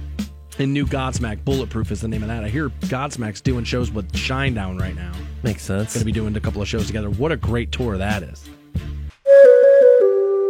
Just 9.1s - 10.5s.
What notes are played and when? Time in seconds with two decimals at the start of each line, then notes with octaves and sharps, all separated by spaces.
9.27 C#5
9.45 B4
9.64 C#5
9.82 B4
10.01 G4